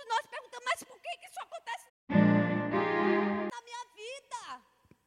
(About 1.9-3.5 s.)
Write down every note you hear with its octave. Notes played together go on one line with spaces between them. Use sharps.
A#2 F3 G#3 D4
G#3 D#4 F4 G4 G#4